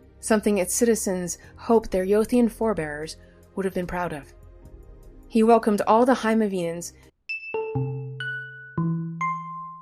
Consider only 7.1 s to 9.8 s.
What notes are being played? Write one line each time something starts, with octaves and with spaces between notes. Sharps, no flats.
E7
A4
C3
F#6
E3
C6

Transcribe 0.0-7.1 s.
something its citizens hoped their Yothian forebears would have been proud of. He welcomed all the Haimavinans